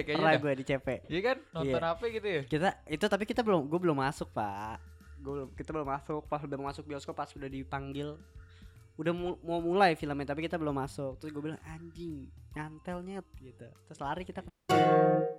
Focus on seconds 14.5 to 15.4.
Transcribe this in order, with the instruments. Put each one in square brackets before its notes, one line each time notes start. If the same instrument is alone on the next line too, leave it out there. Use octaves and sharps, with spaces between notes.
[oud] D#3 F3 F#4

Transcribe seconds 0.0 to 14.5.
Pernah kayaknya. dah. gue di CP. Iya kan? Nonton apa gitu ya? Kita itu tapi kita belum gue belum masuk, Pak. Gue belum kita belum masuk pas udah masuk bioskop pas udah dipanggil udah mu- mau mulai filmnya tapi kita belum masuk terus gue bilang anjing nyantel nyet gitu terus lari kita ke